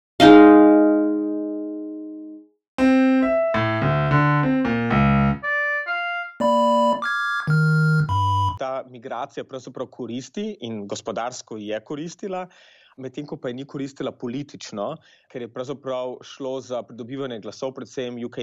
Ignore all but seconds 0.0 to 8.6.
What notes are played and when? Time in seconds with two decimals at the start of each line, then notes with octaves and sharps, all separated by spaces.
0.20 G#3 D#4 D#5 F5
2.78 C4
3.22 E5
3.54 A2
3.81 D2
4.11 D3
4.43 C4
4.65 A#2
4.90 C#2
5.43 D5
5.87 F5
6.40 A#3 D5 B5
7.02 D6 F6 G#6
7.47 D#3 F6
8.09 G2 B5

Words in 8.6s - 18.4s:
ta migracija pravzaprav koristi in gospodarsko je koristila medtem ko pa je ni koristila politično, ker je pravzaprav šlo za pridobivanje glasov, predvsem UK